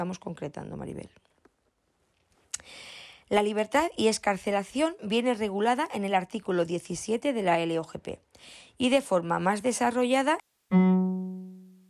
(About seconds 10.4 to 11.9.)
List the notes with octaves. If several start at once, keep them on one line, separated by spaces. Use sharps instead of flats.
F#3